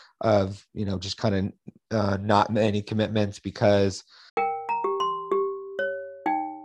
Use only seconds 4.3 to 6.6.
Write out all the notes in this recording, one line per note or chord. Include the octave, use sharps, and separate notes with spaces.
A#4 G5
A#5
G4
C6
G4
C#5
D#4 G5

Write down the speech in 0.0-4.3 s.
of, you know, just kind of uh, not many commitments because